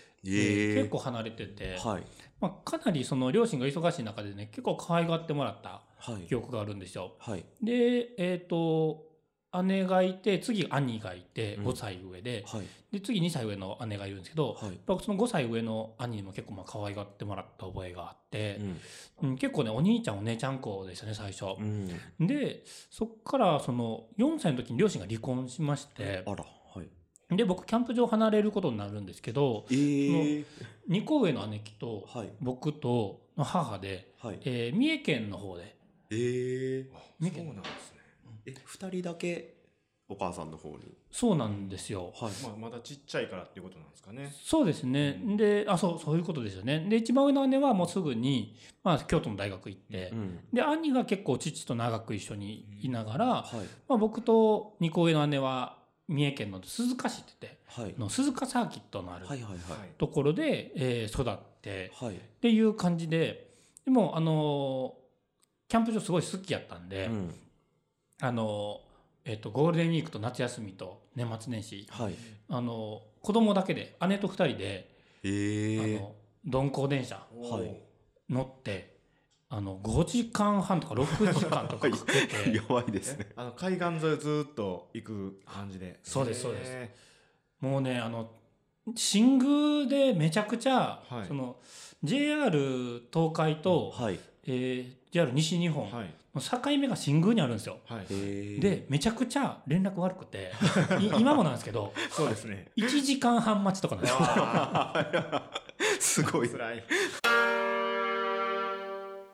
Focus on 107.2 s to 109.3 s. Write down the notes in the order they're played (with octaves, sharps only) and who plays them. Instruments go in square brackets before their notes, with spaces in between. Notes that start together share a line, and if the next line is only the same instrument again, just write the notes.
[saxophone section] G3 [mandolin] A#3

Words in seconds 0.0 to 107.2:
え結構離れてて、はい。まあ、かなりその両親が忙しい中でね、結構可愛がってもらったはい記。憶があるんですよ。はい。で、えっ、と、姉がいて、次兄がいて、うん5歳上で、はい。で、次2歳上の姉がいるんですけど、はいその5歳上の兄にも結構まあ可愛がってもらった覚えがあって、うん。うん結構ね、お兄ちゃんお姉ちゃん子でしたね、最初。うん。で、そっからその4歳の時に両親が離婚しましてあ、ら、はい。で、僕キャンプ場離れることになるんですけど、ええ 2個上の姉貴とはい。僕との母で、はい。えー三重県の方で、ええ三重県そうなんですね。え、二人だけ？お母さんの方に。そうなんですよ。はい。まあ、まだちっちゃいからっていうことなんですかね。そうですね。うんで、あ、そう、そういうことですよね。で、一番上の姉はもうすぐに、まあ、京都の大学行って、うん。で、兄が結構父と長く一緒にいながら、はい。まあ、僕と二個上の姉は三重県の鈴鹿市って言って、はい。の鈴鹿サーキットのあるはいはいはい。ところで、えー育って、はい。っていう感じで、でも、あのーキャンプ場すごい好きやったんで、うん。あのーえっ、と、ゴールデンウィークと夏休みと年末年始、はい。あのー子供だけで、姉と二人で、ええあの、鈍行電車はい。乗って、あの、5時間半とか6時間とかかけて、 やばいですね。あの海岸沿いをずっと行く感じで。そうですそうです。へもうね、あの、新宮でめちゃくちゃ、はいその、JR 東海と、はい。えー JR 西日本。の境目が新宮にあるんですよ。はい。ええで、めちゃくちゃ連絡悪くて、い 今もなんですけど、そうですね。1時間半待ちとかなんですよ。すごい。辛い。